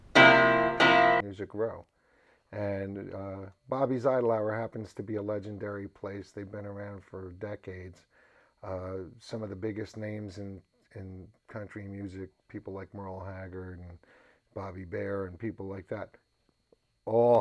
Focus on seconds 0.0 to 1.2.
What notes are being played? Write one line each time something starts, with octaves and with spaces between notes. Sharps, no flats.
C3 F3 A#3 E4
C3 F3 A#3 E4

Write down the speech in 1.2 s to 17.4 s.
Music Row. And uh, Bobby's Idle Hour happens to be a legendary place. They've been around for decades. Uh, some of the biggest names in, in country music, people like Merle Haggard and Bobby Bare and people like that, all